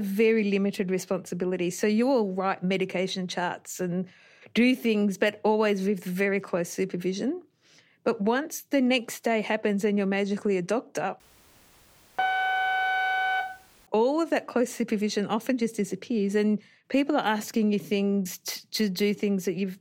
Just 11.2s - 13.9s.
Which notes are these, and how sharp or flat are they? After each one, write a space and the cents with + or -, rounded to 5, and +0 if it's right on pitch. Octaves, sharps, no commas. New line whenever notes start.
F#5 +35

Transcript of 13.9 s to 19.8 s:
all of that close supervision often just disappears. And people are asking you things to, to do things that you